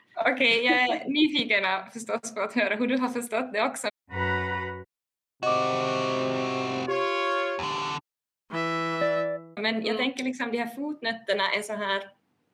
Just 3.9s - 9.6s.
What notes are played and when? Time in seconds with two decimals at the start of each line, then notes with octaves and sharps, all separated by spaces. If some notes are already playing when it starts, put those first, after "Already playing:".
4.11 F#2 F#4 B4 F#5 A#5 B5
5.43 C3 C4 F#4 D#5 D6
6.88 F4 G4 C#5
7.59 E2 D3
8.51 E3 E5
9.01 D5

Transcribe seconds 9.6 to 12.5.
men mm. jag tänker liksom de här fotnötterna är så här